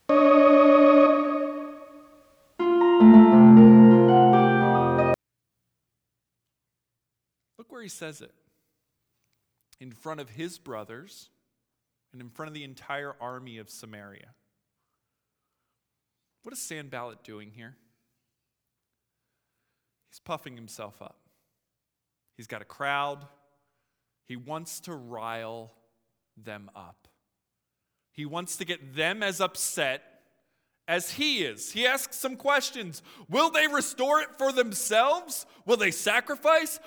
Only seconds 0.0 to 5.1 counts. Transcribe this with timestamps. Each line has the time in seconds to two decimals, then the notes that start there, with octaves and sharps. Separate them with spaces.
0.09 D4 C#5 D#5
2.59 F4
2.81 A#5
3.00 A3
3.14 A3
3.32 C3
3.57 A#4
3.91 F4
4.08 F#5
4.33 G4
4.61 F2
4.75 D#6
4.98 D#5